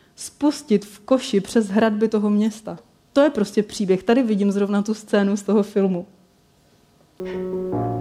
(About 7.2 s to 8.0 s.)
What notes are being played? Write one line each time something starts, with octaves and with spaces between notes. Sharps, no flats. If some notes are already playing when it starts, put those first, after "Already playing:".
Already playing: F#3
F#3
F#3
A#1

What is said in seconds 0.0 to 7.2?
spustit v koši přes hradby toho města. To je prostě příběh. Tady vidím zrovna tu scénu z toho filmu.